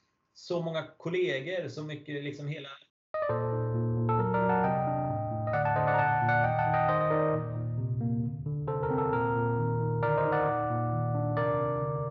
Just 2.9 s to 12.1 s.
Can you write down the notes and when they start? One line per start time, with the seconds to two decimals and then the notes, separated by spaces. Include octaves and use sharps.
3.14 D#5
3.22 D5
3.29 A#2 A4 C5
3.52 D#4
3.75 A#2
3.97 A#2
4.09 A4
4.19 F#3 A#4
4.34 A#4 D5
4.42 F#3
4.49 F#5 A5
4.64 C3 D#5 G5
4.87 D4
5.09 A2
5.31 A2
5.47 D#5
5.53 D3 D5 F#5
5.65 F#5 A5
5.76 D3 C5 D#5
5.87 D5 F#5
5.94 A#5
5.99 A#2 F#5 A5
6.21 A#2
6.29 D5 F#5
6.43 D#3 D#5 G5
6.59 F#5 A5
6.66 D#3
6.73 D#5 G5
6.88 D#3 C5 D#5
7.01 D#5
7.10 D#3 A#4 D5
7.33 A#2
7.55 A#2
7.78 C3
8.01 A#3
8.24 D3
8.46 D3
8.68 C3 A4 C5
8.83 A#4
8.91 C4
8.98 A4
9.13 A#2 A#4
9.36 A#2
9.58 D#3
9.80 D#3
10.02 D3 A#4 D5
10.17 C5 D#5
10.25 D#4
10.32 D5 F#5
10.47 A#2
10.70 A#2
10.92 D#3
11.15 D4
11.37 C3 A#4 D5
11.59 C3
11.82 D3